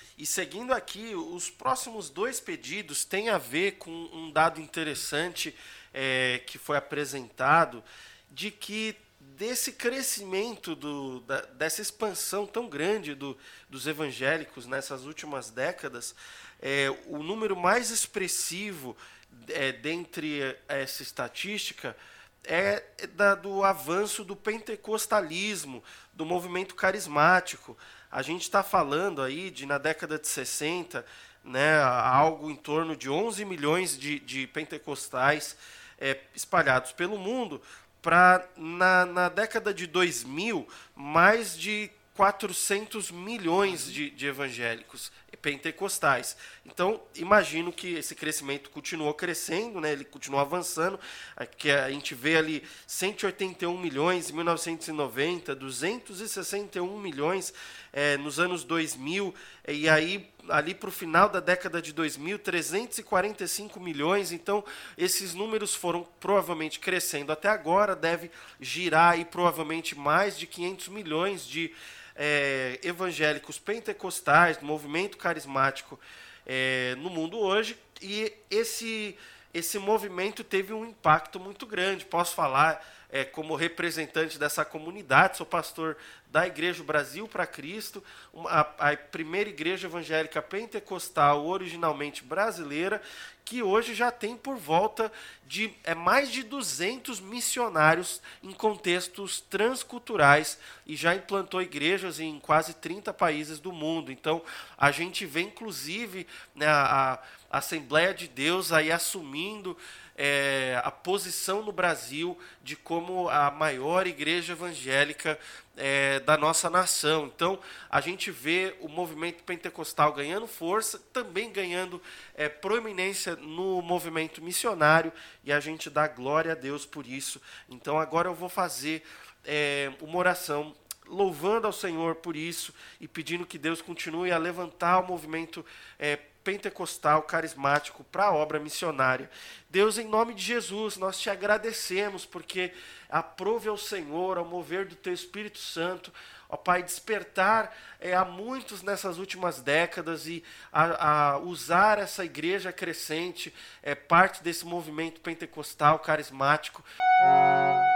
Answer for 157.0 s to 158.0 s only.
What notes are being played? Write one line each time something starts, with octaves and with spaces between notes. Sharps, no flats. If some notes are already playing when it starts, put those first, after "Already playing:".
Already playing: F#5
C#3 F#3